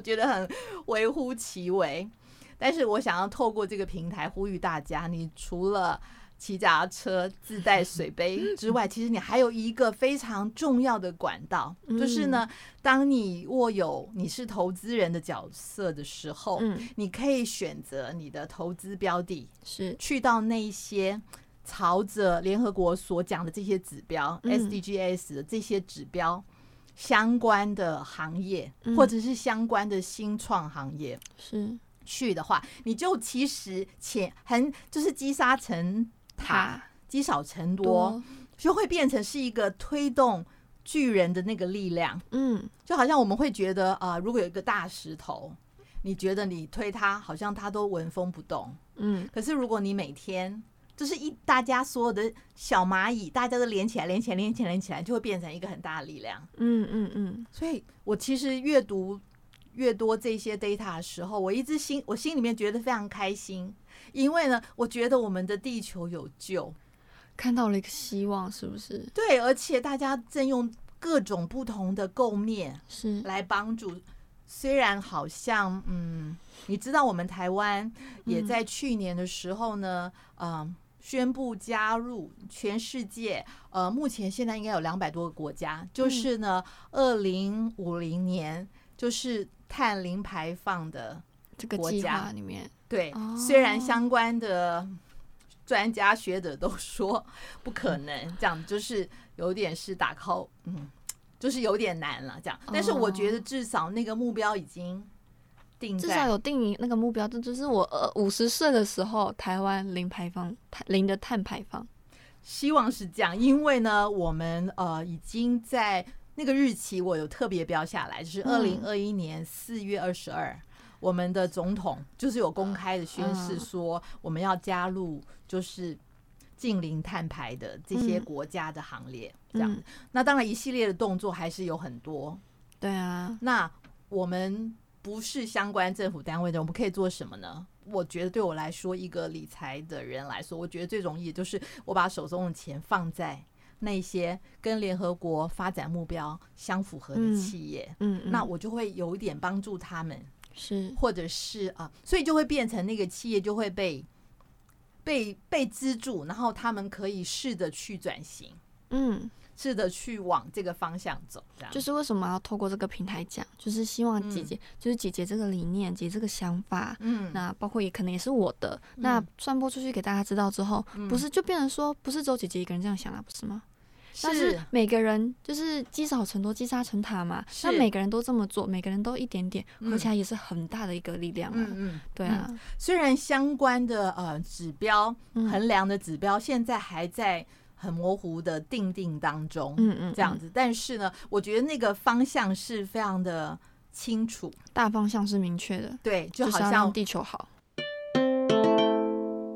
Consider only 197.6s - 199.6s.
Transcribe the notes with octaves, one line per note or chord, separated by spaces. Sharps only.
D5
C4
A3
E4
G5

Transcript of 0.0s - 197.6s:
觉得很微乎其微。但是我想要透过这个平台呼吁大家，你除了骑脚踏车自带水杯 之外，其实你还有一个非常重要的管道，就是呢，当你握有你是投资人的角色的时候，你可以选择你的投资标的，是。去到那些 朝着联合国所讲的这些指标 SDGs 的这些指标 相关的行业，或者是相关的新创行业，是。去的话，你就其实潜很就是积沙成。塔积少成多，就会变成是一个推动巨人的那个力量。嗯，就好像我们会觉得啊、呃，如果有一个大石头，你觉得你推它，好像它都纹风不动。嗯，可是如果你每天就是一大家所有的小蚂蚁，大家都连起来、连起来、连起来、连起来，就会变成一个很大的力量。嗯嗯嗯。所以我其实阅读 越多这些 data 的时候，我一直心我心里面觉得非常开心。因为呢，我觉得我们的地球有救，看到了一个希望，是不是？对，而且大家正用各种不同的构面是来帮助。虽然好像，嗯，你知道，我们台湾也在去年的时候呢，嗯、呃，宣布加入全世界，呃，目前现在应该有两百多个国家，就是呢，二零五零年就是碳零排放的这个国家里面。对，虽然相关的专家学者都说 不可能，这样就是有点是打 call，嗯，就是有点难了，这样。但是我觉得至少那个目标已经定，至少有定那个目标，这就是我呃五十岁的时候，台湾零排放，零的碳排放。希望是这样，因为呢，我们呃已经在那个日期，我有特别标下来，就是二零二一年四月二十二。我们的总统就是有公开的宣誓说，我们要加入就是近零碳排的这些国家的行列，这样。那当然，一系列的动作还是有很多。对啊，那我们不是相关政府单位的，我们可以做什么呢？我觉得对我来说，一个理财的人来说，我觉得最容易就是我把手中的钱放在那些跟联合国发展目标相符合的企业，嗯，那我就会有一点帮助他们。是，或者是啊，所以就会变成那个企业就会被被被资助，然后他们可以试着去转型，嗯，试着去往这个方向走。这样。就是为什么要透过这个平台讲，就是希望姐姐，嗯、就是姐姐这个理念，姐姐这个想法，嗯，那包括也可能也是我的，嗯、那传播出去给大家知道之后，嗯、不是就变成说，不是只有姐姐一个人这样想了，不是吗？但是每个人就是积少成多，积沙成塔嘛。那每个人都这么做，每个人都一点点，合起来也是很大的一个力量啊。嗯嗯，对啊。虽然相关的呃指标衡量的指标现在还在很模糊的定定当中，嗯嗯，这样子。但是呢，我觉得那个方向是非常的清楚，大方向是明确的。对，就好像地球好。